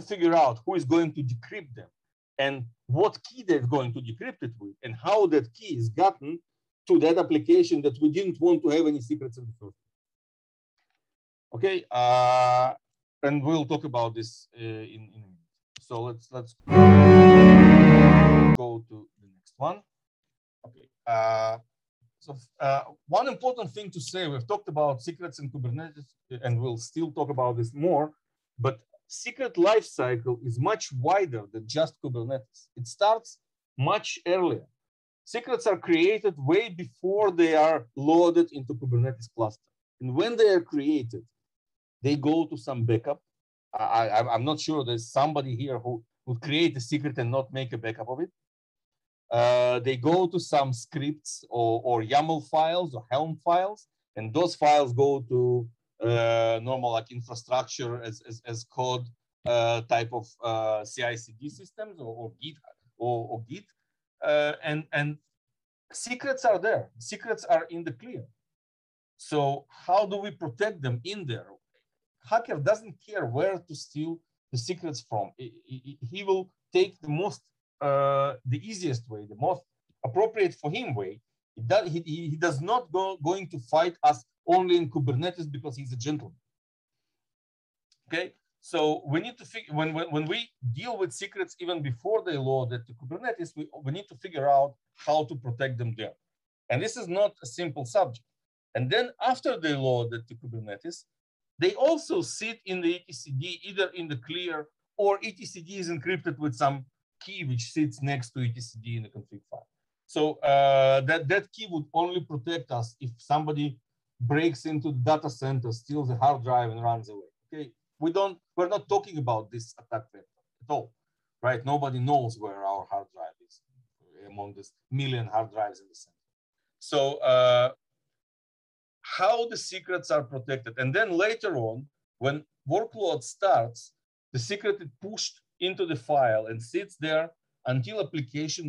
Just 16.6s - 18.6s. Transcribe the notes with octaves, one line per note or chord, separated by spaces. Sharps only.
G2 D3 F#3 G3 F#4
F#3 F#4
D2 D3 F#3
D#3 D#4
D2 D3 F#3